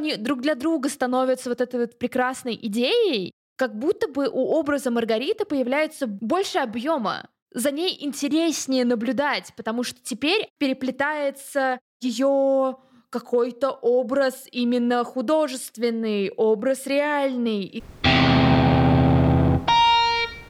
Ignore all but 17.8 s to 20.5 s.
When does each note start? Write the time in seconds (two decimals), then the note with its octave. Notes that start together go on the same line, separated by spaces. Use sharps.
18.04 E2 C3
19.68 A#4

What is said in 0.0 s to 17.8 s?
они друг для друга становятся вот этой вот прекрасной идеей, как будто бы у образа Маргариты появляется больше объема. За ней интереснее наблюдать, потому что теперь переплетается ее какой-то образ именно художественный, образ реальный, и